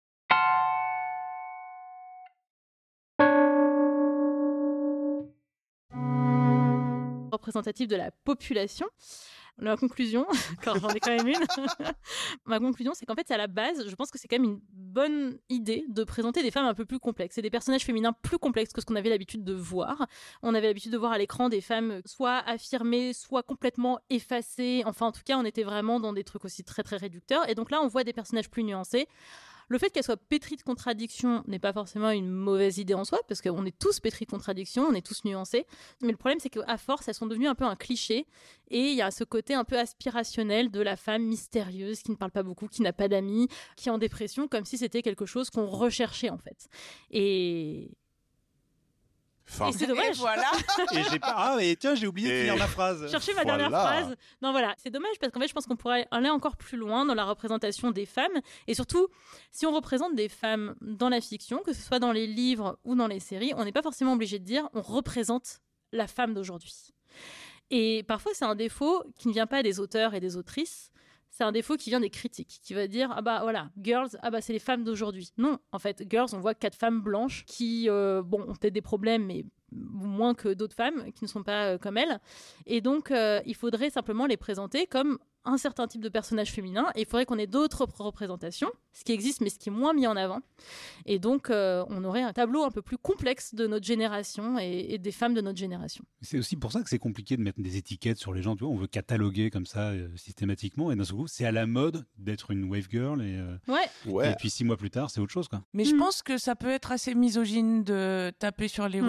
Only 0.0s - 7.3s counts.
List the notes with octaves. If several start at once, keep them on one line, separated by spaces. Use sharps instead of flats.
F#5 A5 C6 F6
D4 C#5
C#3 B3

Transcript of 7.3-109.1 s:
représentative de la population, ma conclusion, quand j'en ai quand même une, ma conclusion, c'est qu'en fait, à la base, je pense que c'est quand même une bonne idée de présenter des femmes un peu plus complexes et des personnages féminins plus complexes que ce qu'on avait l'habitude de voir. On avait l'habitude de voir à l'écran des femmes soit affirmées, soit complètement effacées. Enfin, en tout cas, on était vraiment dans des trucs aussi très très réducteurs. Et donc là, on voit des personnages plus nuancés. Le fait qu'elle soit pétrie de contradictions n'est pas forcément une mauvaise idée en soi, parce qu'on est tous pétris de contradictions, on est tous nuancés. Mais le problème, c'est qu'à force, elles sont devenues un peu un cliché, et il y a ce côté un peu aspirationnel de la femme mystérieuse qui ne parle pas beaucoup, qui n'a pas d'amis, qui est en dépression, comme si c'était quelque chose qu'on recherchait en fait. Et, Enfin, et c'est Et dommage. voilà. Et j'ai pas. Ah, et tiens, j'ai oublié de Et- finir ma phrase. Chercher ma dernière phrase. Non, voilà. C'est dommage parce qu'en fait, je pense qu'on pourrait aller encore plus loin dans la représentation des femmes. Et surtout, si on représente des femmes dans la fiction, que ce soit dans les livres ou dans les séries, on n'est pas forcément obligé de dire on représente la femme d'aujourd'hui. Et parfois, c'est un défaut qui ne vient pas des auteurs et des autrices. C'est un défaut qui vient des critiques, qui va dire ah bah voilà, girls, ah bah c'est les femmes d'aujourd'hui. Non, en fait, girls, on voit quatre femmes blanches qui euh, bon ont peut-être des problèmes, mais moins que d'autres femmes qui ne sont pas euh, comme elles. Et donc, euh, il faudrait simplement les présenter comme un certain type de personnage féminin et il faudrait qu'on ait d'autres représentations, ce qui existe mais ce qui est moins mis en avant. Et donc euh, on aurait un tableau un peu plus complexe de notre génération et, et des femmes de notre génération. C'est aussi pour ça que c'est compliqué de mettre des étiquettes sur les gens, tu vois, on veut cataloguer comme ça euh, systématiquement et d'un seul coup c'est à la mode d'être une wave girl et, euh, Ouais, Ouais. et puis six mois plus tard c'est autre chose quoi. Mais je Mm. pense que ça peut être assez misogyne de taper sur les Mm.